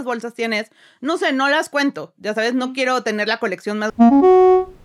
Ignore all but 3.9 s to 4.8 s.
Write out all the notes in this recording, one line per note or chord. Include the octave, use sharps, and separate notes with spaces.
A#3
C#4
F#4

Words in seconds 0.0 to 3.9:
bolsas tienes, no sé, no las cuento, ya sabes, no quiero tener la colección más